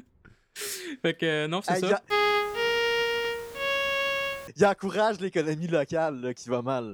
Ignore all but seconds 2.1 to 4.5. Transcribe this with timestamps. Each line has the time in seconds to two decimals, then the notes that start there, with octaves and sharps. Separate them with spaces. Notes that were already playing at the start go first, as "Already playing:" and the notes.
Already playing: G#4
2.56 A#4
3.57 C#5